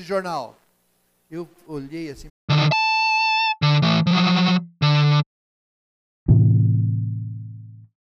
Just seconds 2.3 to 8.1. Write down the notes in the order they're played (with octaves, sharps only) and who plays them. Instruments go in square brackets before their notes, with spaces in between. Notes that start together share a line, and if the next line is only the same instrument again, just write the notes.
[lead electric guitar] D3 D#3
A5
D3
E3 A3
F3 F#3
D3
[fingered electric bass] A2 C3 E3